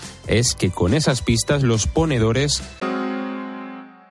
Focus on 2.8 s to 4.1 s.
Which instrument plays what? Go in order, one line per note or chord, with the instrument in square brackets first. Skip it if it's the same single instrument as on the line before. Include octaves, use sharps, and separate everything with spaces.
[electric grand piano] F#3 G#3 C4 F#4 D#6 F6